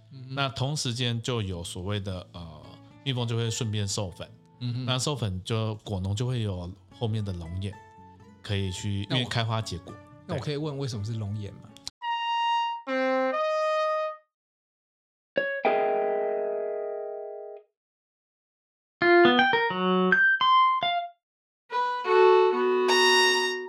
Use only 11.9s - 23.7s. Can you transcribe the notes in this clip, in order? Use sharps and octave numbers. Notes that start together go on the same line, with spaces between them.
A#5
C4
D#5
C#5
G#4 A#4 D#5 E5 G5
F4
B3
G5
A#4
F#3
G6
C6
F5
B4
F#4 A4
B3 F#4
A#5